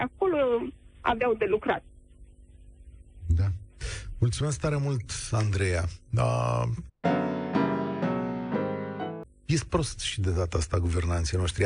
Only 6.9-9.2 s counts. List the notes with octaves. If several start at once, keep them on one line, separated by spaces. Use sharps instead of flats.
F#2 D3 F#3 B3 F5
F#2 C#3 E3 G3 A#3
C#2 B2 F#3
G#2 D#3 G3 C4
E3 A3 F#5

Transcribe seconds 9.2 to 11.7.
e prost și de data asta guvernanții noștri.